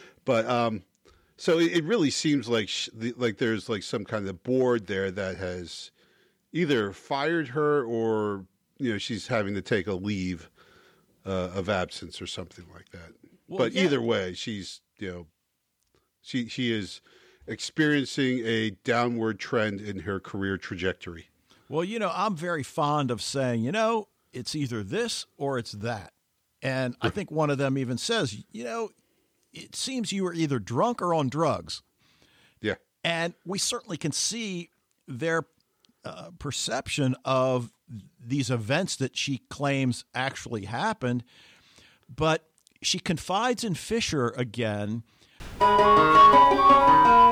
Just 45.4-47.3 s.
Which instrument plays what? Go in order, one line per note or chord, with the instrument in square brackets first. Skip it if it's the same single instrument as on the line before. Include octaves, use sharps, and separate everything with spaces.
[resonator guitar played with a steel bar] G#3 [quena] B5
[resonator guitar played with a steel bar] G#3 [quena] B5
[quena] C#6
[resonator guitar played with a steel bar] D#3
[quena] C#6
[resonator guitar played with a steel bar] G#3
[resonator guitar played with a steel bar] C#4 [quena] B5
[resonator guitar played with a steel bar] G4
[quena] C#6
[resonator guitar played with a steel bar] C#4
[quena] B5
[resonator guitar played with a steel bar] D#3
A#3